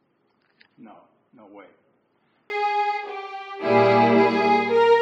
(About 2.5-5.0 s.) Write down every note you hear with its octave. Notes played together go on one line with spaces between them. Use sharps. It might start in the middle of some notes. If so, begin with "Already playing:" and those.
Already playing: G#4
G4
A#2 G3 A#3 E4 G#4
G#4
A#4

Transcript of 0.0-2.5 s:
No, no way.